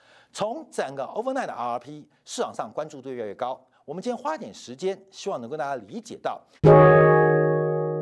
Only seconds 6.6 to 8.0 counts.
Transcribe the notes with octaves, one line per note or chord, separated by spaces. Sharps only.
D#3 F#4 G#4 C#5 D#5